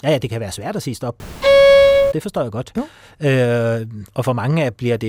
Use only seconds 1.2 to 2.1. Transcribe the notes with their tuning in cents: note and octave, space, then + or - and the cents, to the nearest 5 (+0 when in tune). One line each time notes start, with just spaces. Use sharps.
C#5 +0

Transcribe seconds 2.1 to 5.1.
det forstår jeg godt. Øh, og for mange af bliver det